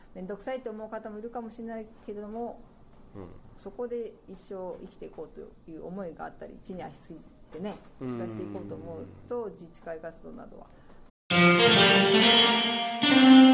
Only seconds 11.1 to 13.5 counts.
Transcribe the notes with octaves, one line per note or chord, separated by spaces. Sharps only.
F3
A#3
A3
G3
A3
A#3
D4
C4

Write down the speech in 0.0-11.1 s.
面倒くさいと思う方もいるかもしれないけれども、うん、そこで一生生きていこうという思いがあったり地に足ついてね暮らしていこうと思うと自治会活動などは。